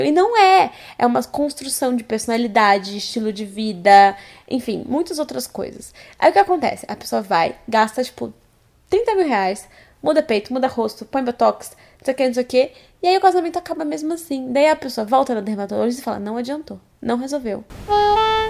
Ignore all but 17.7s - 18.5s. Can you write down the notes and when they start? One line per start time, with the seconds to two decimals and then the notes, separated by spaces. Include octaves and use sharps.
17.91 G#4
18.16 A4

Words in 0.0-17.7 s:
E não é. É uma construção de personalidade, de estilo de vida, enfim, muitas outras coisas. Aí o que acontece? A pessoa vai, gasta, tipo, 30 mil reais, muda peito, muda rosto, põe botox, não sei o que, não sei o que, e aí o casamento acaba mesmo assim. Daí a pessoa volta na dermatologista e fala: não adiantou, não resolveu.